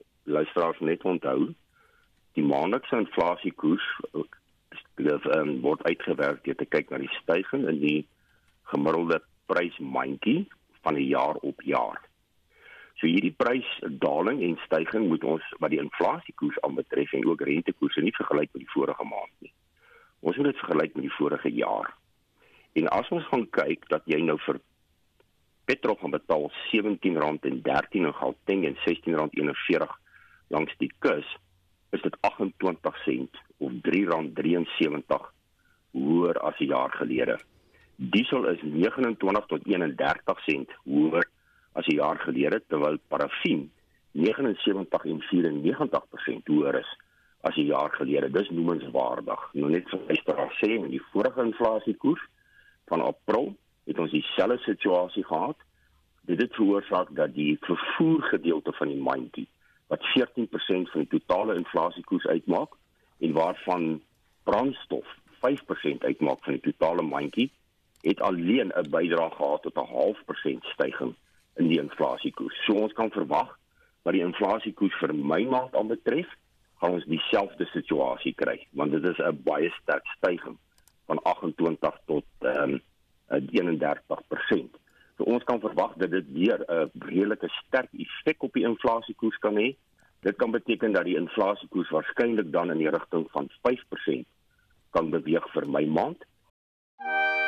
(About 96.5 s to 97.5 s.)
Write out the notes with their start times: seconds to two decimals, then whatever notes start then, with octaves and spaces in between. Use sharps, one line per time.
97.01 A#3 D#4 G4 G5